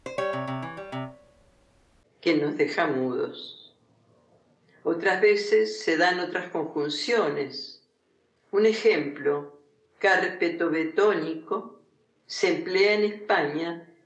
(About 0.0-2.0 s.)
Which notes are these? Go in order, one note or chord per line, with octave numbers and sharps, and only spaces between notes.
C5
G3 C#5
C3
C3
E3
G3
C3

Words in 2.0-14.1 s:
que nos deja mudos. Otras veces se dan otras conjunciones. Un ejemplo, carpeto betónico, se emplea en España